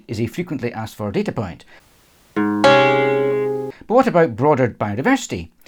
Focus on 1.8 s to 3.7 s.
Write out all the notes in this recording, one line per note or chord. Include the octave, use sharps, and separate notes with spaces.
G#2
C3 G#3 C#4 G4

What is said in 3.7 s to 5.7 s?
But what about broader biodiversity?